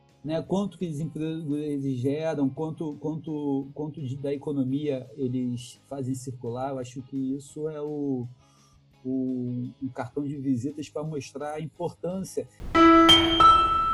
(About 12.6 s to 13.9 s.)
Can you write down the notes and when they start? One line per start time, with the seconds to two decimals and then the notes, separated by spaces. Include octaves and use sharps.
12.75 E4
13.09 G7
13.40 E6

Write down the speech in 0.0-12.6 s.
né? quanto que eles, eles geram, quanto, quanto, quanto da economia eles fazem circular. Eu acho que isso é o, o, um cartão de visitas para mostrar a importância.